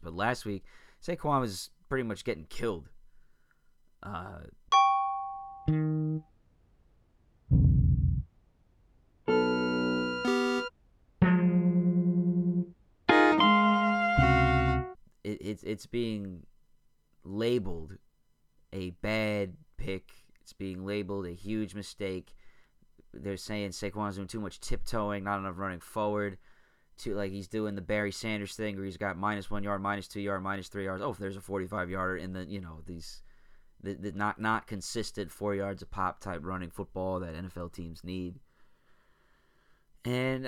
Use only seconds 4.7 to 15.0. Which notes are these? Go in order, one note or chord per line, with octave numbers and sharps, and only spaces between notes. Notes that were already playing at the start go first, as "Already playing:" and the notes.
G5 C#6
D#3
F1 B1 E2 C#3
B1 A4 B4 F6
B3 G4
F3 F#3 G#3
D#4 F4 G#4 A#4
G#3 F5 C6
C#2 C3 C#4 F#4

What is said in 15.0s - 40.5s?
it, it's it's being labeled a bad pick. It's being labeled a huge mistake. They're saying Saquon's doing too much tiptoeing, not enough running forward. To like he's doing the Barry Sanders thing, where he's got minus one yard, minus two yard, minus three yards. Oh, there's a 45 yarder in the you know these the, the not not consistent four yards a pop type running football that NFL teams need. And